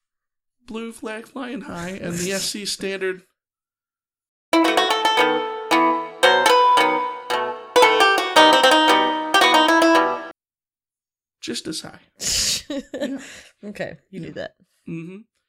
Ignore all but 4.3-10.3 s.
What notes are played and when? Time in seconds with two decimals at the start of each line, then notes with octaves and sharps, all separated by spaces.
4.53 E4
4.64 E3 A3 F#4
4.77 F#4
4.90 A4
5.05 A4
5.17 D#3 F#3 B3
5.71 E3 B3
6.23 B2 F#3 C5
6.46 A4
6.49 B4
6.77 D#3 F#3 B3
7.30 B2 A3
7.76 B4
7.82 D#3 A3 A4
8.00 G4
8.18 F#4
8.36 D#3 G3 B3 D#4
8.53 C4
8.63 C4
8.71 D#4
8.88 B2 G3 B3
9.34 G4
9.41 E3 B3 F#4
9.54 D#4
9.68 E4
9.82 E4
9.95 B2 G3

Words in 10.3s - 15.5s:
just as high. Okay, you do that. Mm-hmm.